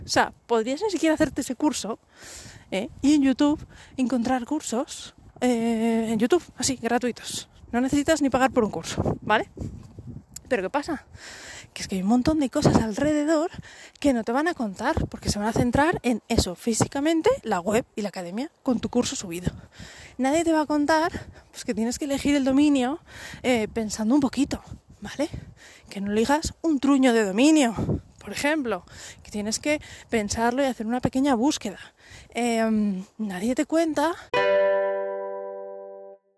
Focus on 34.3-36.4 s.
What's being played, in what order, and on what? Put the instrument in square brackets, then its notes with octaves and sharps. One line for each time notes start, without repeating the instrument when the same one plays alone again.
[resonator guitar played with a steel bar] G3 B4